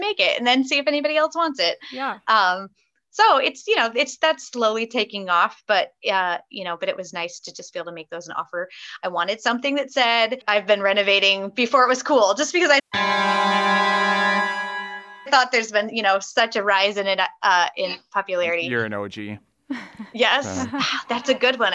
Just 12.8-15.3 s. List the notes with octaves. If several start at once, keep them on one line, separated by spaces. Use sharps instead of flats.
G3 G#3 F4 G#5 B5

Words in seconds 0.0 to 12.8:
make it and then see if anybody else wants it. Yeah. Um, so it's you know it's that's slowly taking off but uh you know but it was nice to just be able to make those an offer. I wanted something that said i've been renovating before it was cool just because i